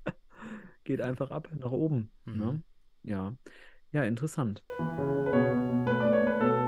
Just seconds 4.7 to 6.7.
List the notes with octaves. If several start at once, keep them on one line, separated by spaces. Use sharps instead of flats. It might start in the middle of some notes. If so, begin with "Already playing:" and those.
Already playing: B4
E3
C#3
C#3
B4
B2 C#5
B2
B2
A3 B4
A3 D5
C#5
A3
B4
B2 A4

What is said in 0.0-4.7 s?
geht einfach ab nach oben. Mhm. Ne? Ja. Ja, interessant.